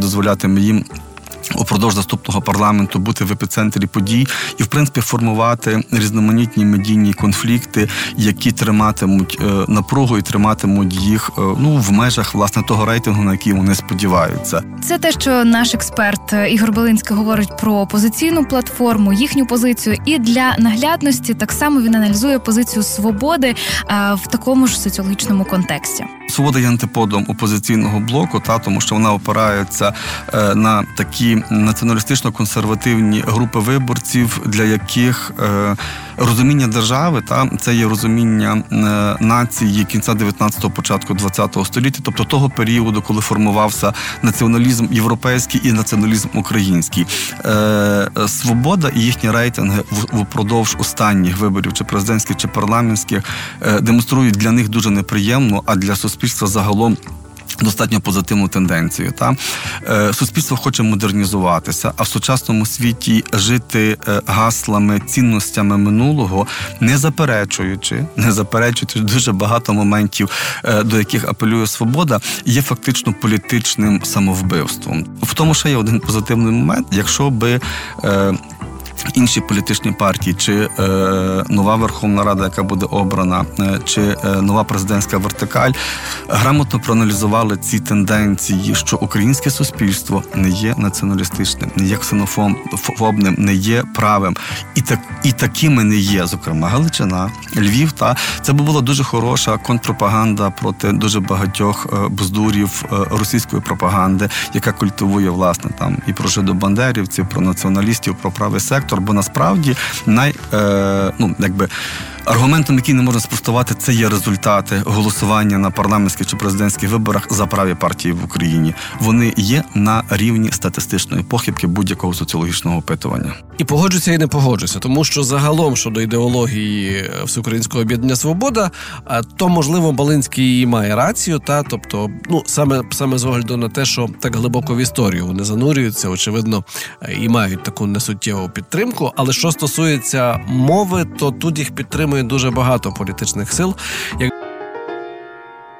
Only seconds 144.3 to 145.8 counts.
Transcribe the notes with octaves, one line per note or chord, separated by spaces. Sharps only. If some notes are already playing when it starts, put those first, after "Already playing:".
Already playing: F4 G#4
D#4 F#4
G#4
A#4
F4 G#4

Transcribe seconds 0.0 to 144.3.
дозволятиме їм. Упродовж наступного парламенту бути в епіцентрі подій і, в принципі, формувати різноманітні медійні конфлікти, які триматимуть е, напругу і триматимуть їх е, ну в межах власне того рейтингу, на який вони сподіваються. Це те, що наш експерт е, Ігор Белинський говорить про опозиційну платформу, їхню позицію, і для наглядності так само він аналізує позицію свободи в такому ж соціологічному контексті. Свобода є антиподом опозиційного блоку, та тому що вона опирається на такі націоналістично-консервативні групи виборців, для яких е, розуміння держави та це є розуміння е, нації кінця 19-го, початку 20-го століття, тобто того періоду, коли формувався націоналізм європейський і націоналізм український. Е, Свобода і їхні рейтинги в- впродовж останніх виборів, чи президентських, чи парламентських, демонструють для них дуже неприємну, а для суспільства загалом. Достатньо позитивну тенденцію. Та е, суспільство хоче модернізуватися, а в сучасному світі жити е, гаслами, цінностями минулого, не заперечуючи, не заперечуючи дуже багато моментів, е, до яких апелює свобода, є фактично політичним самовбивством. В тому ще є один позитивний момент, якщо би. Інші політичні партії, чи е, нова Верховна Рада, яка буде обрана, е, чи е, нова президентська вертикаль, грамотно проаналізували ці тенденції, що українське суспільство не є націоналістичним, не є ксенофобним, не є правим, і так і такими не є, зокрема Галичина, Львів. Та це була дуже хороша контрпропаганда проти дуже багатьох е, бздурів е, російської пропаганди, яка культивує власне там і про жидобандерівців, про націоналістів, про правий сектор. Бо насправді най е, ну якби аргументом, який не можна спростувати, це є результати голосування на парламентських чи президентських виборах за праві партії в Україні. Вони є на рівні статистичної похибки будь-якого соціологічного опитування. І погоджуся і не погоджуся, тому що загалом щодо ідеології Всеукраїнського об'єднання Свобода, то можливо Балинський має рацію, та тобто, ну саме саме з огляду на те, що так глибоко в історію вони занурюються, очевидно, і мають таку несуттєву підтримку. Але що стосується мови, то тут їх підтримує дуже багато політичних сил, як